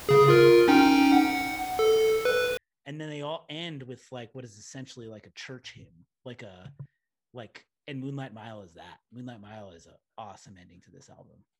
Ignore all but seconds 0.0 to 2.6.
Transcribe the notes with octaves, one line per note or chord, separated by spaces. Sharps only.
C#3 G#4
F4 A#4
C#4 D#4 G5
F#5
A4
B4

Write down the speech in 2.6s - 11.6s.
And then they all end with like what is essentially like a church hymn, like a like and Moonlight Mile is that. Moonlight Mile is an awesome ending to this album.